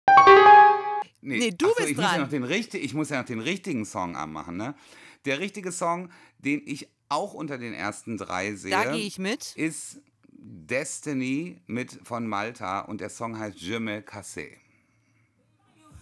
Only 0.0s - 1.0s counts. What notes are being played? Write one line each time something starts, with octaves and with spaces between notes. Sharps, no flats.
G5
C#6
G4
G#4
G#5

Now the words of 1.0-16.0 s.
Nee, du bist ich Muss ja dran. noch den richtig, ich muss ja noch den richtigen Song anmachen, ne? Der richtige Song, den ich auch unter den ersten drei sehe, Da gehe ich mit. ist Destiny mit von Malta und der Song heißt Je me cassé.